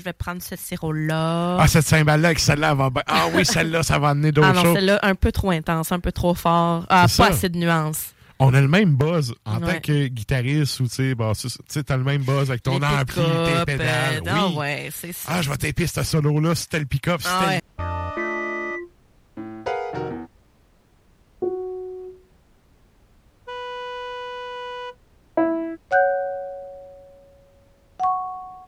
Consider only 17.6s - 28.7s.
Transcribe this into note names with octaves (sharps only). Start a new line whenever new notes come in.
F2 D4 D#5 A5
A3 F4 B6
A2
G#4 A#4 B4 F5 F#5
F1 D#3 F#4 A#4
E2
F#4
B4
E4
C#5 F#5 F#6 G6
F#5 C#6